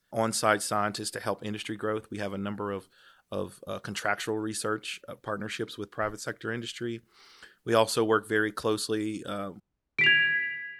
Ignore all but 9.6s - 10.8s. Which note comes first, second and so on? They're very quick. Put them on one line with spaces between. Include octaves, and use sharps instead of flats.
D7 B6 F7 G#6